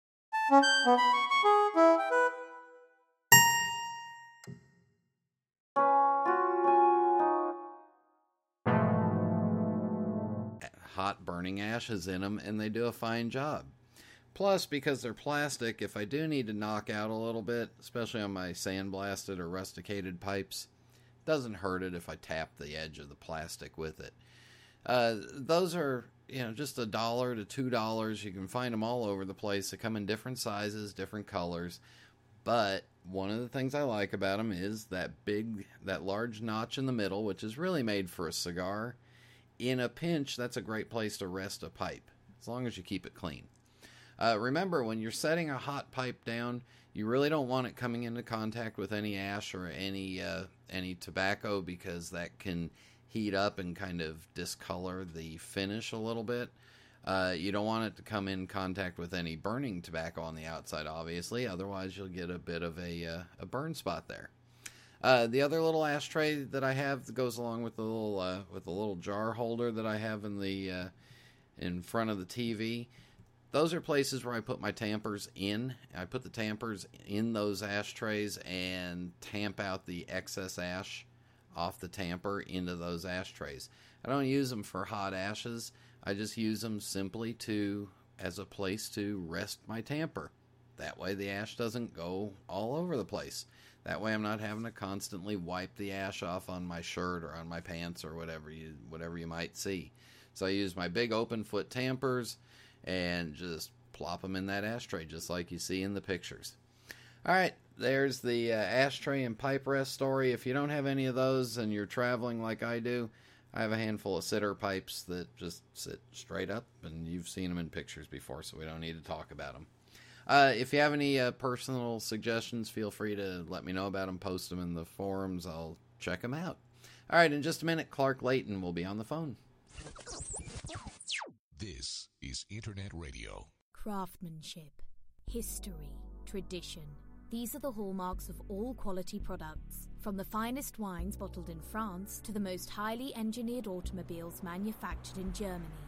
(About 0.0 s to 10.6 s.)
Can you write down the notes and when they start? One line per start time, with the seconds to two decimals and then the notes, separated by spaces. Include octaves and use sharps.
0.33 A5
0.51 C#4
0.63 G6
0.86 B3
0.97 B5
1.13 C#6
1.30 C#6
1.44 G#4
1.76 E4
1.98 G5
2.11 B4
3.32 A#5
5.76 C#4 B4
6.25 F4 F#4
6.64 C#4 G#5
7.19 D#4
8.66 G#2 B2 E3 F3 G#3 A3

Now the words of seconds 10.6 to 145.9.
hot burning ashes in them, and they do a fine job. Plus, because they're plastic, if I do need to knock out a little bit, especially on my sandblasted or rusticated pipes, doesn't hurt it if I tap the edge of the plastic with it. Uh, those are you know just a dollar to two dollars. You can find them all over the place. They come in different sizes, different colors. But one of the things I like about them is that big, that large notch in the middle, which is really made for a cigar. In a pinch, that's a great place to rest a pipe, as long as you keep it clean. Uh, remember, when you're setting a hot pipe down, you really don't want it coming into contact with any ash or any uh, any tobacco because that can heat up and kind of discolor the finish a little bit. Uh, you don't want it to come in contact with any burning tobacco on the outside, obviously. Otherwise, you'll get a bit of a, uh, a burn spot there. Uh, the other little ashtray that I have that goes along with the little uh, with the little jar holder that I have in the uh, in front of the TV. Those are places where I put my tampers in. I put the tampers in those ashtrays and tamp out the excess ash off the tamper into those ashtrays. I don't use them for hot ashes. I just use them simply to as a place to rest my tamper. That way the ash doesn't go all over the place. That way I'm not having to constantly wipe the ash off on my shirt or on my pants or whatever you whatever you might see. So I use my big open foot tampers and just plop them in that ashtray just like you see in the pictures. All right, there's the uh, ashtray and pipe rest story. If you don't have any of those and you're traveling like I do, I have a handful of sitter pipes that just sit straight up, and you've seen them in pictures before, so we don't need to talk about them. Uh, if you have any uh, personal suggestions, feel free to let me know about them. Post them in the forums. I'll check them out. All right, in just a minute, Clark Layton will be on the phone. This is Internet Radio. Craftsmanship, history, tradition. These are the hallmarks of all quality products, from the finest wines bottled in France to the most highly engineered automobiles manufactured in Germany.